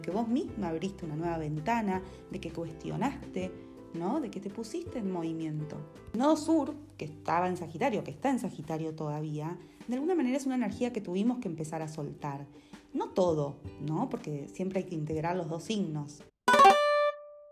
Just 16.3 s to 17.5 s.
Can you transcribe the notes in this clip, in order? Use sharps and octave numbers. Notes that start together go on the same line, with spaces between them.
B4
D5
C#5
G4
D5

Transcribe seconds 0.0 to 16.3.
que vos misma abriste una nueva ventana, de que cuestionaste, ¿no? De que te pusiste en movimiento. Nodo Sur, que estaba en Sagitario, que está en Sagitario todavía, de alguna manera es una energía que tuvimos que empezar a soltar. No todo, ¿no? Porque siempre hay que integrar los dos signos.